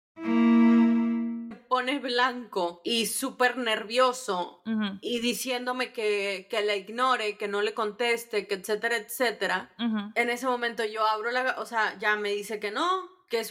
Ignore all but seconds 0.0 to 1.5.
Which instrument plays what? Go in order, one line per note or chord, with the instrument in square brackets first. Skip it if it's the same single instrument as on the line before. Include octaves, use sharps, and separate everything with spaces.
[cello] A#3 E4